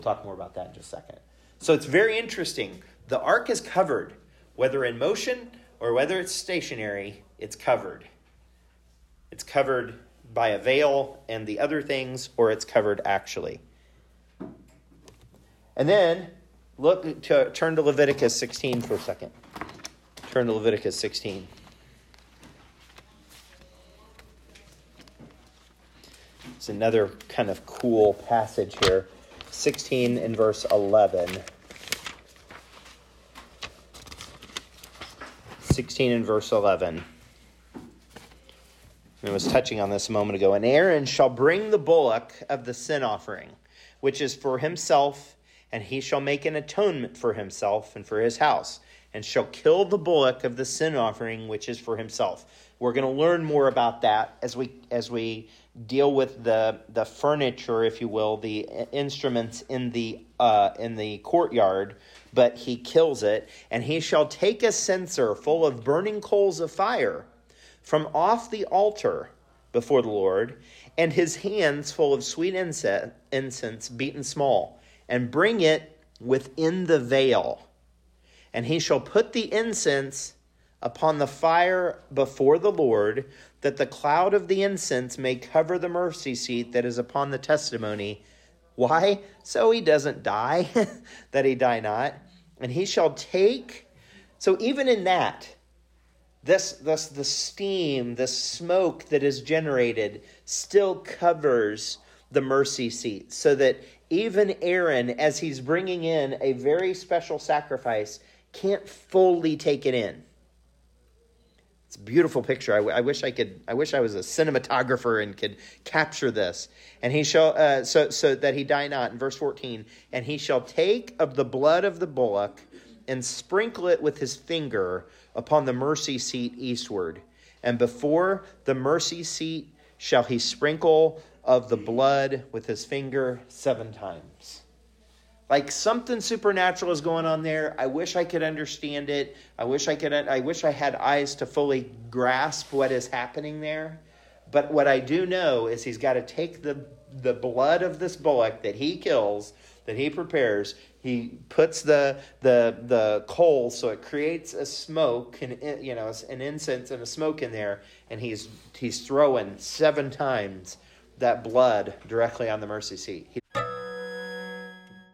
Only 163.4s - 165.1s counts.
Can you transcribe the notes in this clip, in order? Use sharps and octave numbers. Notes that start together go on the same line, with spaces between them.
F#3 C#4 B4 D5 E5 D#6 E6 G#6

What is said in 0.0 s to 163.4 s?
talk more about that in just a second. So it's very interesting. The ark is covered, whether in motion or whether it's stationary, it's covered. It's covered by a veil and the other things, or it's covered actually. And then look to turn to Leviticus 16 for a second. Turn to Leviticus 16. It's another kind of cool passage here. 16 in verse 11. 16 in verse 11. I was touching on this a moment ago. And Aaron shall bring the bullock of the sin offering, which is for himself and he shall make an atonement for himself and for his house, and shall kill the bullock of the sin offering which is for himself. We're going to learn more about that as we as we deal with the the furniture, if you will, the instruments in the uh, in the courtyard. But he kills it, and he shall take a censer full of burning coals of fire from off the altar before the Lord, and his hands full of sweet incense beaten small, and bring it within the veil. And he shall put the incense upon the fire before the Lord, that the cloud of the incense may cover the mercy seat that is upon the testimony. Why? So he doesn't die, that he die not. And he shall take, so even in that, this, this the steam, the smoke that is generated still covers the mercy seat, so that even Aaron, as he's bringing in a very special sacrifice, can't fully take it in. It's a beautiful picture. I, wish I could. I wish I was a cinematographer and could capture this. And he shall uh, so so that he die not. In verse fourteen, and he shall take of the blood of the bullock and sprinkle it with his finger upon the mercy seat eastward. And before the mercy seat shall he sprinkle of the blood with his finger seven times. Like something supernatural is going on there. I wish I could understand it. I wish I could I wish I had eyes to fully grasp what is happening there. But what I do know is he's got to take the the blood of this bullock that he kills, that he prepares, he puts the the the coal so it creates a smoke and you know an incense and a smoke in there and he's he's throwing seven times that blood directly on the mercy seat he